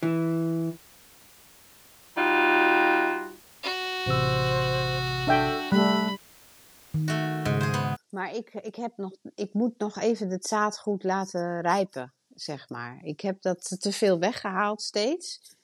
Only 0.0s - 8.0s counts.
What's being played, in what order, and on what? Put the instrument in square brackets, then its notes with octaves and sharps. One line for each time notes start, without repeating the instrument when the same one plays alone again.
[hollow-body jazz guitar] E3
[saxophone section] G3 D#4 F4 F#4
[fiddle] F#4
[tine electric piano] A1 C3 E6 [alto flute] C5
[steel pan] D4 E5 G5 [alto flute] A4
[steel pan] G3 [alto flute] A3 [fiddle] B5 [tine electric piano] F#6
[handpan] D#3
[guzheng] A3 F#4
[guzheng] G#2 [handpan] C#3 G#3
[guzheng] G#4 C5
B3